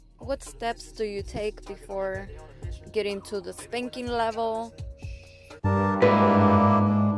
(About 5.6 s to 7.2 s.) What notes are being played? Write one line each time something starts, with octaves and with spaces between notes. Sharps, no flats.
G2 D4 A#4 A5
G#2 A#3 D4 E4 B4
D4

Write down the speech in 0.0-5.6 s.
What steps do you take before getting to the spanking level?